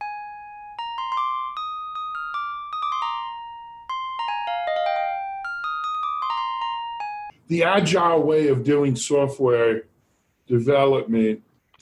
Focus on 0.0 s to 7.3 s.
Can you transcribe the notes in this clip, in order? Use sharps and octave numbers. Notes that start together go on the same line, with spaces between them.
G#5
A#5
C6
C6
D6
D#6
D#6
F6
D6
D#6
D6
C6
A#5
C6
A#5
G#5
F5
D#5
F5
G5
G5
F6
D#6
D#6
D#6
D6
C6
A#5
C6
A#5
G#5